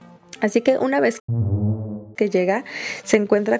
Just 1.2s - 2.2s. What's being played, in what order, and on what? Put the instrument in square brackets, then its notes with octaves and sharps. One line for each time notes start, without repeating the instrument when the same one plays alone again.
[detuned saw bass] A#2
G2
G#2
A2
G#2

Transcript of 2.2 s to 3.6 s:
que llega, se encuentra